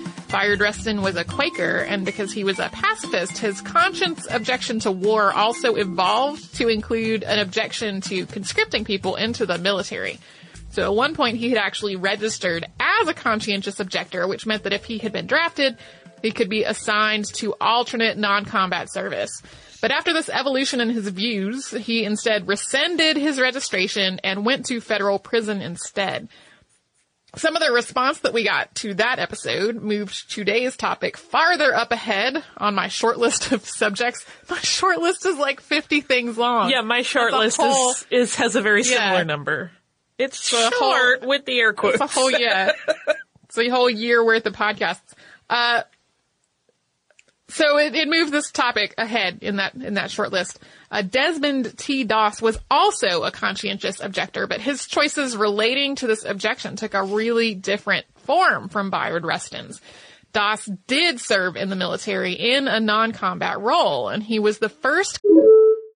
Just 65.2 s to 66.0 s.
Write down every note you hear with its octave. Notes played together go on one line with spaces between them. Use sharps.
G#4
E4
C#5
A4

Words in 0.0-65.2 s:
Bayard Rustin was a Quaker, and because he was a pacifist, his conscience objection to war also evolved to include an objection to conscripting people into the military. So at one point he had actually registered as a conscientious objector, which meant that if he had been drafted, he could be assigned to alternate non-combat service. But after this evolution in his views, he instead rescinded his registration and went to federal prison instead. Some of the response that we got to that episode moved today's topic farther up ahead on my short list of subjects. My short list is like 50 things long. Yeah, my short list whole, is, is, has a very similar yeah. number. It's short whole, with the air quotes. It's a whole, yeah. it's a whole year worth of podcasts. Uh, so it, it moved this topic ahead in that in that short list. Uh, Desmond T. Doss was also a conscientious objector, but his choices relating to this objection took a really different form from Bayard Rustin's. Doss did serve in the military in a non-combat role, and he was the first